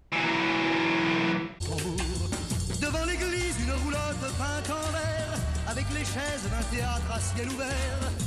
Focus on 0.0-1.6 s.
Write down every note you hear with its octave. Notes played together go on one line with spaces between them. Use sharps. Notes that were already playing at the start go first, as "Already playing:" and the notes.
E3 F#3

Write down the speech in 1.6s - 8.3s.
tambour. Devant l'église, une roulotte peinte en vert, avec les chaises d'un théâtre à ciel ouvert.